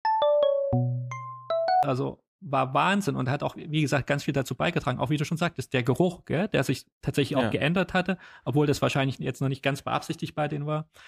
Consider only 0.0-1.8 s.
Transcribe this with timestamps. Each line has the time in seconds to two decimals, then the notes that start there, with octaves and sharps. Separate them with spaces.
0.05 A5
0.22 D5
0.43 C#5
0.73 B2
1.11 C6
1.50 E5
1.68 F#5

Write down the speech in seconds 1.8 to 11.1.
Also war Wahnsinn und hat auch, wie gesagt, ganz viel dazu beigetragen. Auch wie du schon sagtest, der Geruch, gell, der sich tatsächlich auch ja. geändert hatte, obwohl das wahrscheinlich jetzt noch nicht ganz beabsichtigt bei denen war.